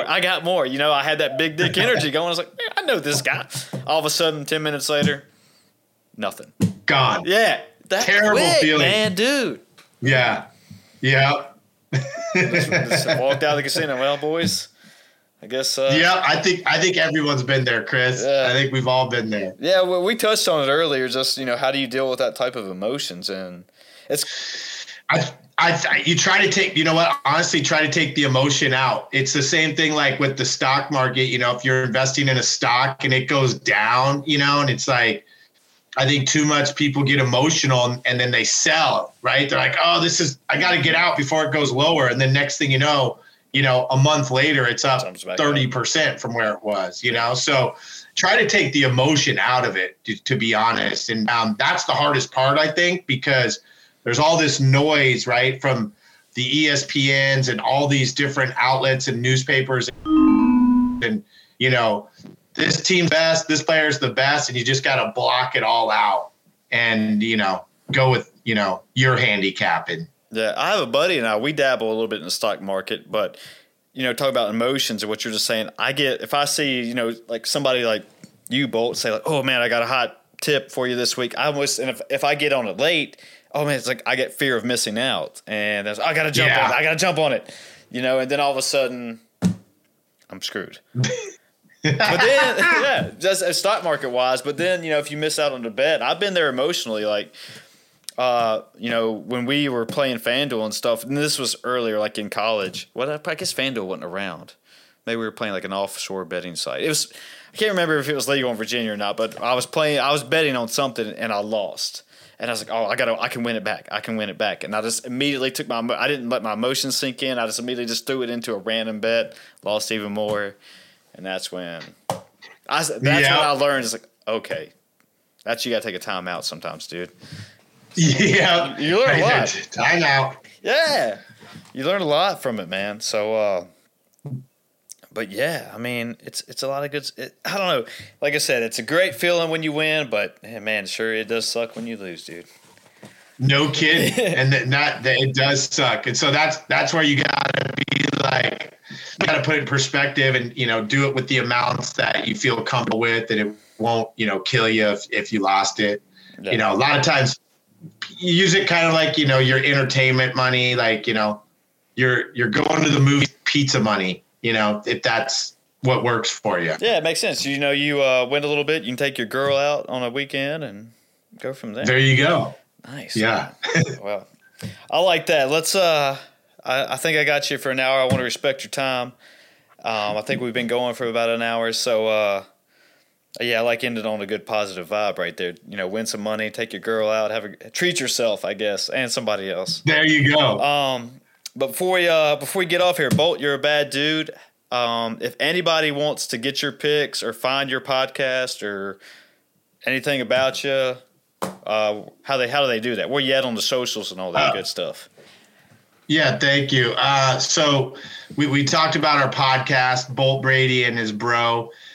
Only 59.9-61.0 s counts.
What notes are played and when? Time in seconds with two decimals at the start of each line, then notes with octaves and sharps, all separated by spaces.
60.05 D#4
60.17 C4
60.28 A3
60.39 B3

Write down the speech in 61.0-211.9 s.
And, you know, this team best, this player's the best, and you just got to block it all out and, you know, go with, you know, your handicap. And Yeah, I have a buddy and I we dabble a little bit in the stock market, but you know, talk about emotions and what you're just saying. I get if I see you know like somebody like you Bolt say like, oh man, I got a hot tip for you this week. I almost and if if I get on it late, oh man, it's like I get fear of missing out, and that's, I got to jump Yeah. on it. I got to jump on it, you know, and then all of a sudden. I'm screwed. but then, yeah, just as stock market wise. But then, you know, if you miss out on the bet, I've been there emotionally. Like, uh, you know, when we were playing FanDuel and stuff, and this was earlier, like in college. What I guess FanDuel wasn't around. Maybe we were playing like an offshore betting site. It was I can't remember if it was legal in Virginia or not, but I was playing. I was betting on something and I lost. And I was like, "Oh, I got to! I can win it back! I can win it back!" And I just immediately took my. I didn't let my emotions sink in. I just immediately just threw it into a random bet, lost even more, and that's when I. That's Yeah. when I learned. It's like, okay, that's you got to take a time out sometimes, dude. yeah, You learn a lot. Time out. Yeah. You learn a lot from it, man. So uh but yeah, I mean, it's it's a lot of good. It, I don't know. Like I said, it's a great feeling when you win, but eh, man, sure it does suck when you lose, dude. No kid, and that, that, that it does suck. And so that's that's where you gotta be like you gotta put it in perspective and you know do it with the amounts that you feel comfortable with and it won't, you know, kill you if, if you lost it. You know, a lot of times you use it kind of like, you know, your entertainment money, like, you know, you're you're going to the movie pizza money, you know, if that's what works for you. Yeah, it makes sense. You know, you uh, win a little bit. You can take your girl out on a weekend and go from there. There you go. Nice. Yeah. well, I like that. Let's. uh I, I think I got you for an hour. I want to respect your time. Um, I think we've been going for about an hour, so uh, yeah, I like ending on a good positive vibe right there. You know, win some money, take your girl out, have a treat yourself, I guess, and somebody else. There you go. Um, but before we uh, before we get off here, Bolt, you're a bad dude. Um, if anybody wants to get your picks or find your podcast or anything about you, uh, how they how do they do that? Where you at on the socials and all that Uh, good stuff? Yeah, thank you. Uh, so we, we talked about our podcast, Bolt Brady and his bro.